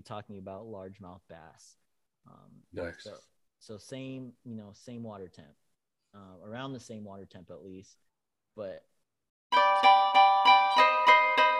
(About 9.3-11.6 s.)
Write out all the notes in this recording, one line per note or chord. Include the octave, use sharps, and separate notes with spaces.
D5 G5 B5
D5 G5 B5
D5 G5 B5
D5 G5 B5
C5 D#5 B5
C5 D#5 B5
C5 D#5 B5